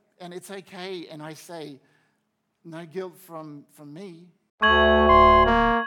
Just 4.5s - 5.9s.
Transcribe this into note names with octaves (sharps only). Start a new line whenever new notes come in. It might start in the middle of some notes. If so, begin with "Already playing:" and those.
D2 A3 C#6 G#6 F#7
D1 C6
A#3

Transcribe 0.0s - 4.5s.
And it's okay. And I say, no guilt from, from me